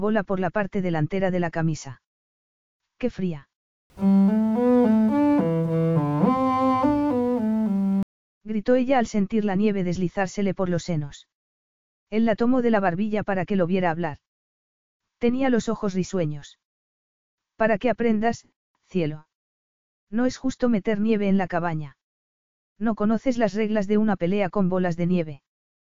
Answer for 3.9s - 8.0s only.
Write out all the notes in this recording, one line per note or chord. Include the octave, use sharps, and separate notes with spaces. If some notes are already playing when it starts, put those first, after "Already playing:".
G3
A3
B3
A3
D4
E3
E3
D3
C4
D4
B3
A3
G3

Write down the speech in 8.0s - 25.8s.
gritó ella al sentir la nieve deslizársele por los senos. Él la tomó de la barbilla para que lo viera hablar. Tenía los ojos risueños. Para que aprendas, cielo. No es justo meter nieve en la cabaña. No conoces las reglas de una pelea con bolas de nieve.